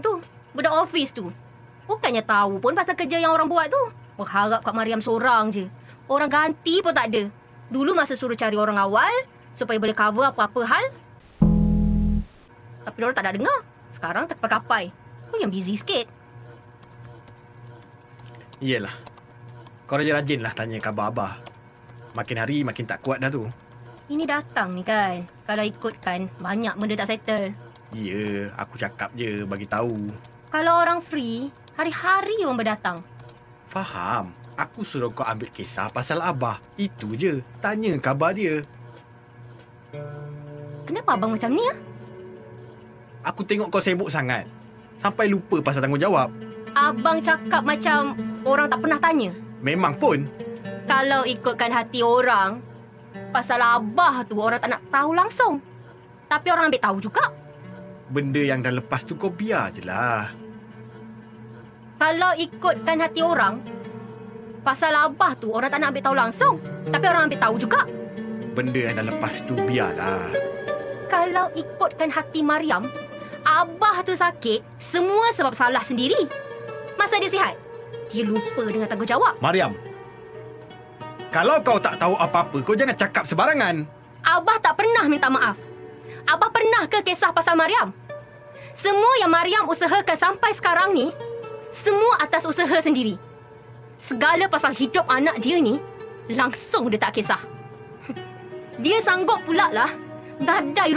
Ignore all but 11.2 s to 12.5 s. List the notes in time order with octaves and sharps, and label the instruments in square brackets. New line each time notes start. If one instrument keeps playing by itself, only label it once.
[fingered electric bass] D#1 E3 G#3